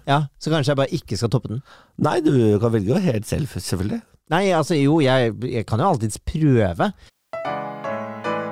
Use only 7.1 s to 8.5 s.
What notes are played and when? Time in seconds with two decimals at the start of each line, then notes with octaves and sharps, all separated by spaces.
7.33 E5
7.45 C#3 E3 G#3 D5 F#5
7.84 A2 G#3 C#5 E5
8.24 A2 E3 G#3 B4 D5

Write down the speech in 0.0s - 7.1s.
Ja, Så kanskje jeg bare ikke skal toppe den. Nei, du kan velge jo helt selv, selvfølgelig. Nei, altså jo, jeg, jeg kan jo alltids prøve.